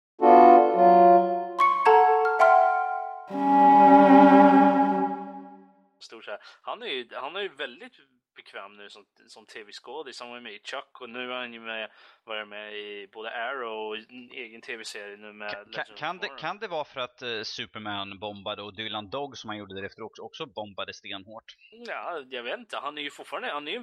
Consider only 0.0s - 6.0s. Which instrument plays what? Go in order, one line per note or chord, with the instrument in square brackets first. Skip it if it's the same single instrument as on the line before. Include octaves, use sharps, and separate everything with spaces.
[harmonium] B3 D4 F4 F#4 A4
F#3 F4
[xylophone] C6 C#6 C#7
A4 F#5 A5 A#5 G#6
F6
E5 F#5 G5 C6 F6
[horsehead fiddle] G3 C#4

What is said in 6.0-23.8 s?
stort så här. Han är ju, han är ju väldigt bekväm nu som, som tv-skådis. Han var med i Chuck och nu har han ju med, varit med i både Arrow och en egen tv-serie nu med kan, kan, det, kan det vara för att uh, Superman bombade och Dylan Dog som han gjorde därefter också, också bombade stenhårt? Ja, jag vet inte. Han är ju fortfarande han är en